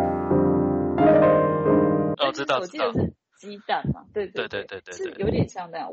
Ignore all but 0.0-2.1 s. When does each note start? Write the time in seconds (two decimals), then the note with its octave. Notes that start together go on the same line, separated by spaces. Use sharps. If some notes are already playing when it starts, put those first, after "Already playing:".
Already playing: F2 D3 G3 C4 D#5 F5 G5
0.30 F2 D3 G3 C4
0.98 G2 D#3 G#3 F5
1.06 D#5
1.14 D5
1.22 C5 D#5
1.65 G2 D#3 G#3 C5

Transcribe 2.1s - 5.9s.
哦，知道，我记得是鸡蛋嘛，对对对对对，是有点像那样。